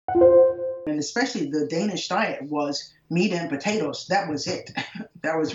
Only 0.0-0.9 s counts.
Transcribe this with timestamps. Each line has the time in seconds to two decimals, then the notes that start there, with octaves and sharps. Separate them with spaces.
0.08 F#5
0.15 F4
0.21 C5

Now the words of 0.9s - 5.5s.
then especially the Danish diet was meat and potatoes. That was it. that was